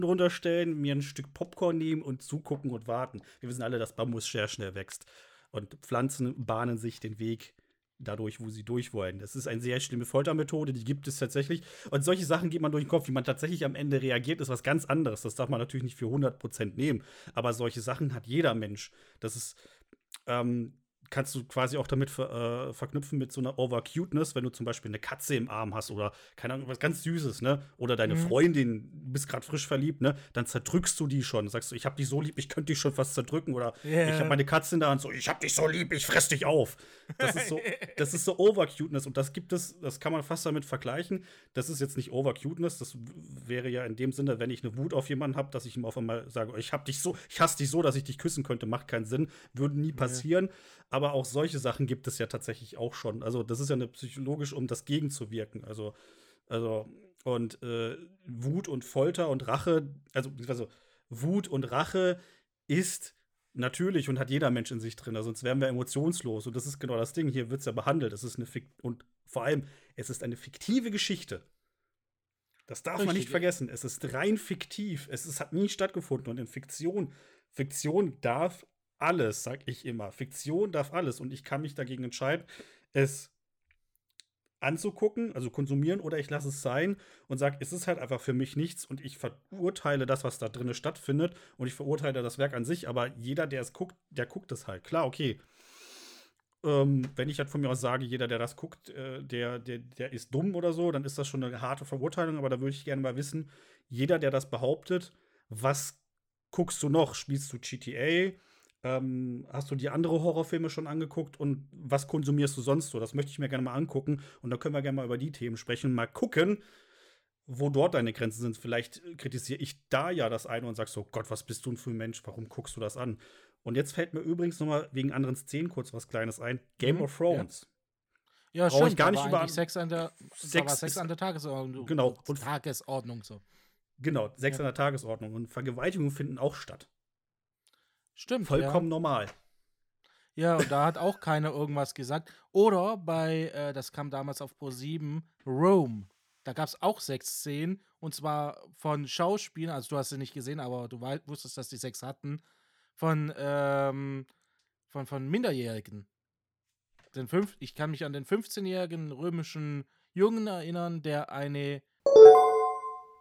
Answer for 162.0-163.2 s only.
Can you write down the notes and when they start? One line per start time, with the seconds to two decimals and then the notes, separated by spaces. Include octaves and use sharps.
162.06 C#5
162.16 A4
162.25 F#5
162.35 C6